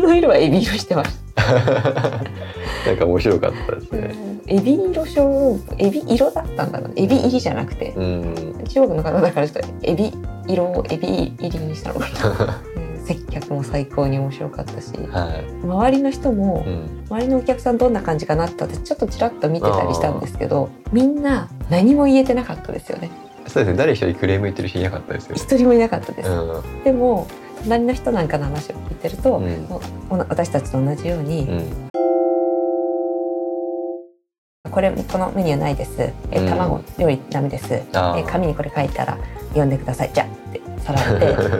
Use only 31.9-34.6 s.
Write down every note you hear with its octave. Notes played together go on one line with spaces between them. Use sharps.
E4 F4 C5 E5 F#5 G5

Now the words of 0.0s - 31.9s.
皮の色はエビ色してました、 なんか面白かったですね。エビ色小エビ色だったんだろうね。エビ入りじゃなくて。うん。中国の方だからちょっとエビ色をエビ入りにしたのかな、うん。接客も最高に面白かったし。は周りの人もい。うん。周りのお客さんどんな感じかなって私ちょっとちらっと見てたりしたんですけどみんな何も言えてなかったですよねそうですね。誰一人クレーム言ってる人いなかったですよね。一人もいなかったです、うん。でも隣の人なんかの話を聞いてると、うんもう私たちと同じように、うん。